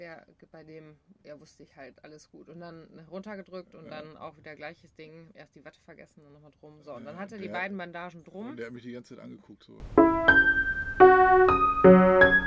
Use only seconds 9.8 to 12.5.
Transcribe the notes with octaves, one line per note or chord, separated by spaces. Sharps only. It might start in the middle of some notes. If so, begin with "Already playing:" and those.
E4
G6
F#4
D#6
F#3
G#6